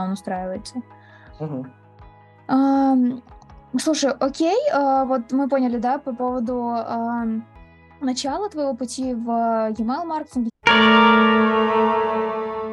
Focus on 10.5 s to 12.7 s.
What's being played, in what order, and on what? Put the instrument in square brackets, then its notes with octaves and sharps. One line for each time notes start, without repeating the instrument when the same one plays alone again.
[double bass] A3 [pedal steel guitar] A#4 C#5 D5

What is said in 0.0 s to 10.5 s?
он устраивается. Угу. Слушай, окей, а, вот мы поняли, да, по поводу начала твоего пути в email-маркетинге,